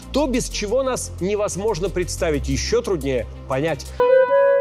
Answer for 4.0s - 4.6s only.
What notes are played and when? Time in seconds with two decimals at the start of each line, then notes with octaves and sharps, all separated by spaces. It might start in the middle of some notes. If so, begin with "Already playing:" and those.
Already playing: B4
4.09 C5
4.29 C#5